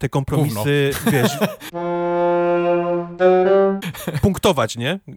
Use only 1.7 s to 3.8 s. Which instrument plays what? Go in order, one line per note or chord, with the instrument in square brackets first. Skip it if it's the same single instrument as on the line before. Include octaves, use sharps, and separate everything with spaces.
[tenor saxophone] F3
F#3
G3